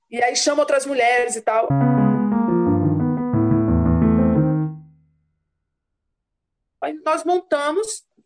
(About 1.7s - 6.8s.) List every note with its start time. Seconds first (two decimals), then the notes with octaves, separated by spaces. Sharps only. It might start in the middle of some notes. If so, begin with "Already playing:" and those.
Already playing: C#3
1.81 B3
1.98 G#3
2.14 G#3
2.32 A#3
2.48 F3
2.66 G2
2.83 D#3
3.00 B3
3.17 B3
3.33 A2
3.51 A2
3.68 E2
3.85 E2
4.02 A3
4.18 C4
4.35 D#3